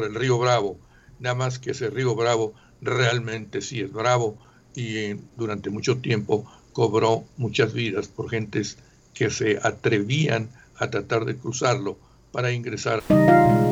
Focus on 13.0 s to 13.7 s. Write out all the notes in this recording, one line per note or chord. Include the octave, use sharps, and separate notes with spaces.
C#3 E3 G3 D#4 D#5
F4 F5
B2 G#3